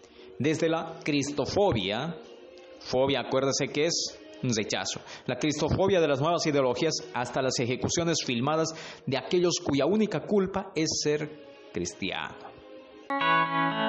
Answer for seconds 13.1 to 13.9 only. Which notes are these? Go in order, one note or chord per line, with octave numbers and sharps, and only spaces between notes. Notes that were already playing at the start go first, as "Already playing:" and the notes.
Already playing: C#4
E3 B4 C#5
C#4
A3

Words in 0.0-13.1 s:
Desde la cristofobia, fobia, acuérdese que es un rechazo. La cristofobia de las nuevas ideologías hasta las ejecuciones filmadas de aquellos cuya única culpa es ser cristiano.